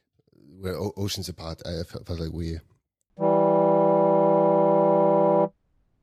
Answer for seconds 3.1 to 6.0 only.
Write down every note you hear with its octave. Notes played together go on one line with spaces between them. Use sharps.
E3 G3